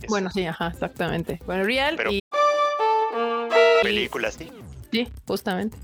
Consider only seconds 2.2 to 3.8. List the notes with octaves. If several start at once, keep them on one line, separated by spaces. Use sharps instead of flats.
D5 D6
A4
A#3
A#4 E5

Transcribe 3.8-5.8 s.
películas sí. Sí, justamente.